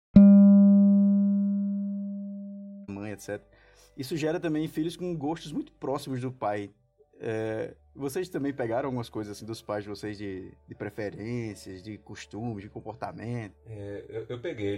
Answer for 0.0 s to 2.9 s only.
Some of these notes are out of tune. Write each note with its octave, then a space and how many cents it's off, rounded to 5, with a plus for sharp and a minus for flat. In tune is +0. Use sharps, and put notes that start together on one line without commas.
G3 +35